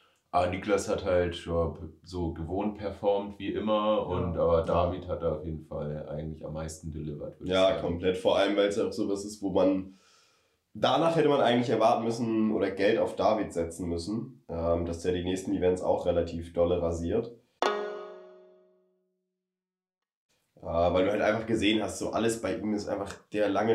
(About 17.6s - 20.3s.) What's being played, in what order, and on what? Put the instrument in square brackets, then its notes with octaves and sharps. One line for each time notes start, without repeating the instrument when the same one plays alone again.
[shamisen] F#3 G#3